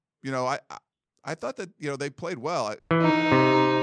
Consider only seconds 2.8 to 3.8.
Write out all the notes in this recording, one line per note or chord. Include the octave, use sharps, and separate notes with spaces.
E3
D#4
C3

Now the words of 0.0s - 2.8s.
you know, I, I thought that you know they played well.